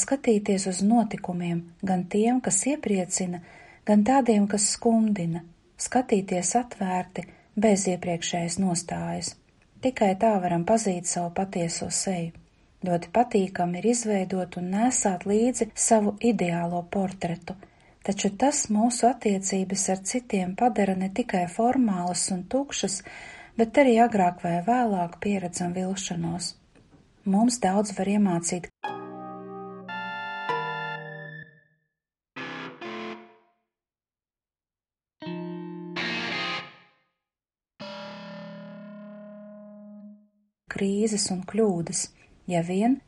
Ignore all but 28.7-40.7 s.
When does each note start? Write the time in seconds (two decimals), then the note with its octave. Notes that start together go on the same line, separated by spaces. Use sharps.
28.84 B1 G4 C#5 D#5 G#5
29.89 G3 B3 F5 A5
30.49 D#3 A#4 B5 A6
32.37 C3 E3
32.82 A3 F4
35.22 F3 D#4
35.97 E2 A#3
36.33 C4 G#4
37.81 G#3 D5